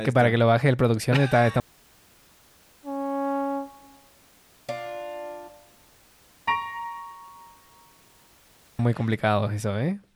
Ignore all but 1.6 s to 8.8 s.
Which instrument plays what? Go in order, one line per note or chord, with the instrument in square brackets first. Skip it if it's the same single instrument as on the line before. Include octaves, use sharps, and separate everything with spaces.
[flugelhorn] C#4
[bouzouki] D4 F4
[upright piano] A#5 C#6 A#6 D7 F7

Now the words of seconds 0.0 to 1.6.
es que para que lo baje el producción está, está